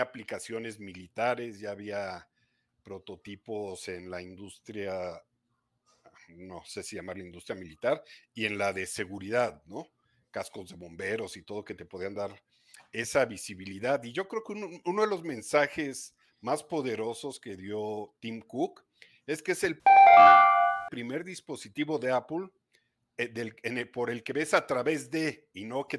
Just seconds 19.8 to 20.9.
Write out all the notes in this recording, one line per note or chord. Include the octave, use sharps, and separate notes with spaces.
G5
G5
F5
D6
F#6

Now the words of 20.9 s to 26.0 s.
primer dispositivo de Apple eh, por el que ves a través de y no que